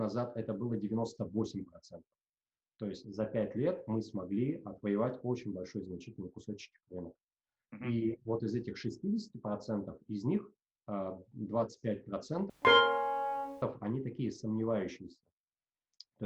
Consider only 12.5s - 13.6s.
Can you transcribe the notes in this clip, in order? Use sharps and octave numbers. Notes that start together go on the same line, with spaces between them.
C#4 A#4 C6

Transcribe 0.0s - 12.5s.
назад это было 98%. То есть за 5 лет мы смогли отвоевать очень большой значительный кусочек рынка. И вот из этих 60%, из них 25%